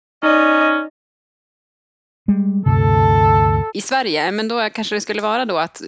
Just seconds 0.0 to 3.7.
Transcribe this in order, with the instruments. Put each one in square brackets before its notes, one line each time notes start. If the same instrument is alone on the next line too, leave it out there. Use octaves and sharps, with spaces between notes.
[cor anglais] C#4 [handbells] D#4 D5 [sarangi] D#5
[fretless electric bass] G3 G#3
[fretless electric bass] D2 G2 C3 [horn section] A4